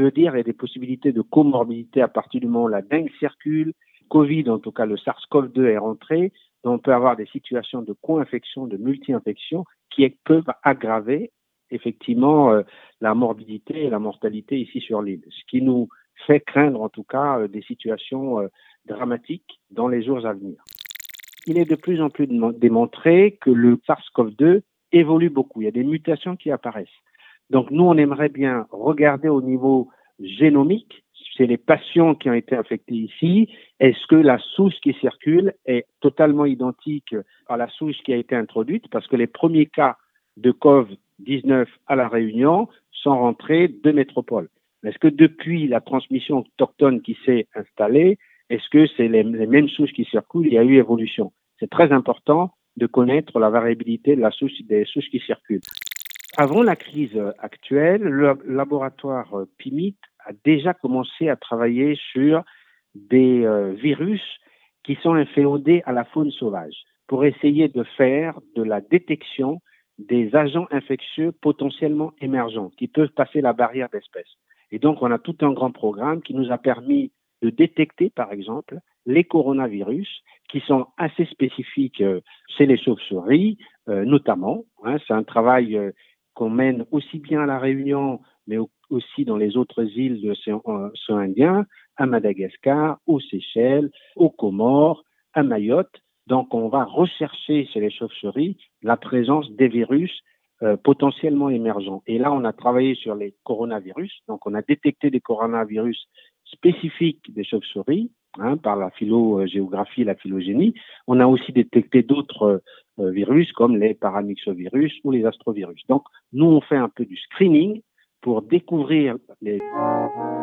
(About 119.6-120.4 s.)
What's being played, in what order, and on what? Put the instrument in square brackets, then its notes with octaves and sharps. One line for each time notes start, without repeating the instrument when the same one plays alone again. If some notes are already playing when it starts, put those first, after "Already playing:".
Already playing: [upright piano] G#4
[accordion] A#2 F#3 D4 F4
B2 A#3 D#4